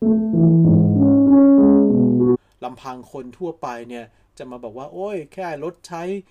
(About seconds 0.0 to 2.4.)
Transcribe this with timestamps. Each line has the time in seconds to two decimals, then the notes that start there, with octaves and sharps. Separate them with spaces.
0.02 A3
0.33 E3
0.64 G#2
0.95 C#4
1.26 C#4
1.58 G#3
1.88 B2
2.20 F#4